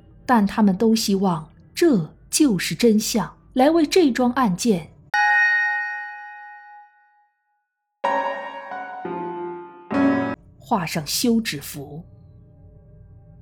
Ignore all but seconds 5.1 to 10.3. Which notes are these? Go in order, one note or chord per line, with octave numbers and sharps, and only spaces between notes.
G#5 F#6 A#6
C#5 G5 A#5
F#5
F3
F#2 A#2 G3 C#4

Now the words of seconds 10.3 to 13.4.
画上休止符。